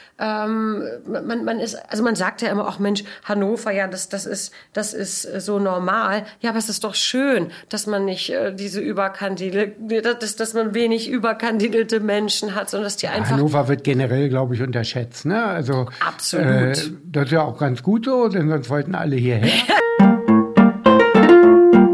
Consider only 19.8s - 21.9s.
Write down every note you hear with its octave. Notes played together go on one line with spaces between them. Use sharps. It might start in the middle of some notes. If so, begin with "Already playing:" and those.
Already playing: A#4
G3 A#3
A2
G3 A#3
A2 C5
A#4
G3 A#3 A4
D#4
F4
A2
G3 A#3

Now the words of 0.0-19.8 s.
Ähm, man, man ist, also man sagt ja immer auch Mensch, Hannover, ja, das, das ist, das ist so normal. Ja, aber es ist doch schön, dass man nicht äh, diese überkandidelte, dass, dass man wenig überkandidelte Menschen hat, sondern dass die einfach. Hannover wird generell, glaube ich, unterschätzt. Ne? Also absolut. Äh, das ist ja auch ganz gut so, denn sonst wollten alle hierher.